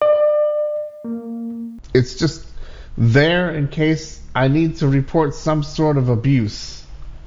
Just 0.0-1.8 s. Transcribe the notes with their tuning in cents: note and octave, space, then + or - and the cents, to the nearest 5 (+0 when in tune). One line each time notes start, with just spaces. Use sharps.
D5 +30
A#3 -15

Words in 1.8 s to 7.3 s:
It's just there in case I need to report some sort of abuse.